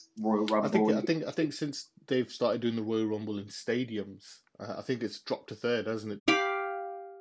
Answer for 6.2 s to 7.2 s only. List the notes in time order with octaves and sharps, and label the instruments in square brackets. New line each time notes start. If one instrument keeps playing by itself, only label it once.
[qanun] G4 F5 B5 D6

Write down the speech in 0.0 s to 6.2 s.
Royal Rumble. I think, I think I think since they've started doing the Royal Rumble in stadiums, uh, I think it's dropped a third, hasn't it?